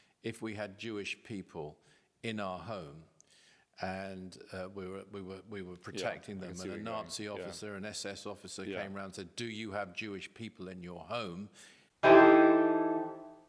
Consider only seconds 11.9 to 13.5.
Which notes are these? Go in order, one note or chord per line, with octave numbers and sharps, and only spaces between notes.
E3 D#4 E4 G4 A4 C5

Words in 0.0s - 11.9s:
if we had Jewish people in our home, and uh, we were we were we were protecting can them, and a you're going. Nazi Yeah. officer, an SS officer Yeah. came around and said, "Do you have Jewish people in your home?"